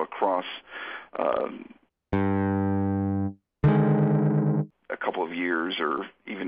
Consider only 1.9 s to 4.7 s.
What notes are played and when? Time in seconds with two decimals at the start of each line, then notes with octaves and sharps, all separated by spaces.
2.13 G2
3.64 D3 D#3 G3 G#3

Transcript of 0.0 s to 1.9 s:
across um,